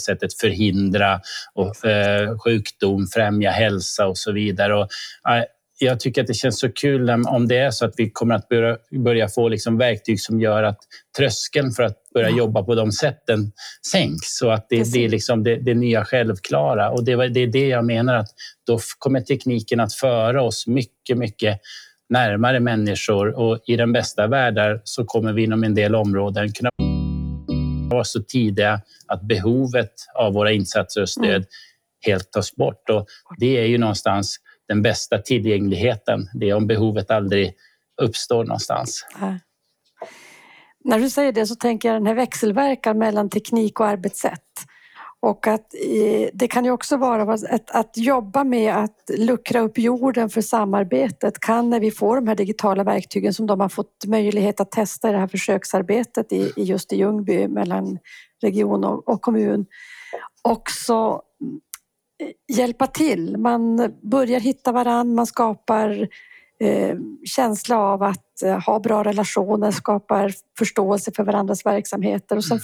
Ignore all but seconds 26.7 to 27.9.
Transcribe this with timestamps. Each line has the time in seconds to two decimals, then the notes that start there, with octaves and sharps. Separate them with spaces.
26.79 D2 D3 F#3 B3 D4
27.48 D2 D3 F#3 B3 D4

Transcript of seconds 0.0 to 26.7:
sättet förhindra och, eh, sjukdom, främja hälsa och så vidare. Och, eh, jag tycker att det känns så kul om det är så att vi kommer att börja, börja få liksom verktyg som gör att tröskeln för att börja ja. jobba på de sätten sänks så att det, det är liksom det, det, nya självklara. Och det, det är det jag menar att då kommer tekniken att föra oss mycket, mycket närmare människor och i den bästa världar så kommer vi inom en del områden kunna